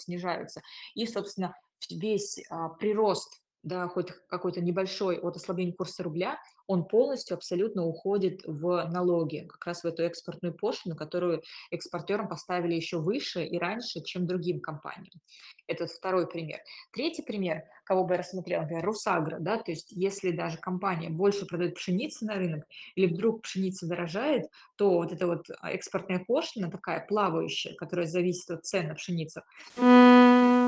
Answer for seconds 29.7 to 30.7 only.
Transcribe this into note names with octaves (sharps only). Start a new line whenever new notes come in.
B3